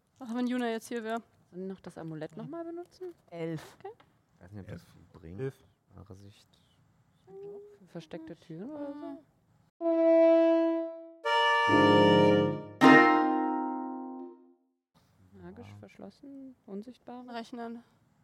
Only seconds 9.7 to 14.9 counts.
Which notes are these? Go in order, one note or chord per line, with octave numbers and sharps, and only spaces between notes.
E4
A#4 D5
G#2 D3 F3
C4 D#4 F4 A#4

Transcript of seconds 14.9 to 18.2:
Magisch verschlossen, unsichtbar. Rechnen.